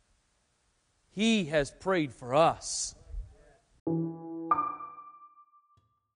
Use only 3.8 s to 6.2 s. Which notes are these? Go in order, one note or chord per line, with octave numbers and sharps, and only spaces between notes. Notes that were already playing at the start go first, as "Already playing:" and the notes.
E3
D6